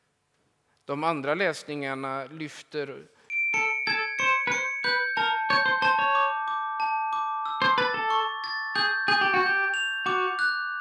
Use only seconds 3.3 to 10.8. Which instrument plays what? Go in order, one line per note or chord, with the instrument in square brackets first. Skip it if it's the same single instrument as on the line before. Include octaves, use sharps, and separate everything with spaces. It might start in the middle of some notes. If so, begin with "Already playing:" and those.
Already playing: [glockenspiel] D7
[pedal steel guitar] A4 [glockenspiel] C#7
[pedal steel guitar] A4 [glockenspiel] G#6
[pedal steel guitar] C5 [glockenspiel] C#7
[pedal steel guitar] B4
[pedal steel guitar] C5 [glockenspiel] C#7
[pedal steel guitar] B4 [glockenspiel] G6
[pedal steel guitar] A#4 [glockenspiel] A5
[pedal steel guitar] C#5 [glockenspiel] G6
[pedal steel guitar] C5
[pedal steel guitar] C5 [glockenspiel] A5
[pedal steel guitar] C#5
[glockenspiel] D6
D6
A5
D6
E6
[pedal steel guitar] C5
[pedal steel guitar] B4 [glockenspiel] A6
[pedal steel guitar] A4
[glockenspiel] C#6
A6
[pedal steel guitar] G#4 [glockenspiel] G6
[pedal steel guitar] G#4 [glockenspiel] G6
[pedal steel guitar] G4
F#4
[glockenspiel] G6
[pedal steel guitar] G4
[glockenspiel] F7
[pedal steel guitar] F#4 [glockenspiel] D6
[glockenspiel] F#6